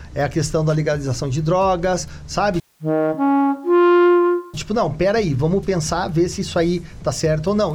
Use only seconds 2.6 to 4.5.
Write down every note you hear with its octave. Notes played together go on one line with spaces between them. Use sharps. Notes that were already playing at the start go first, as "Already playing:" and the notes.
D#3
C#4
F4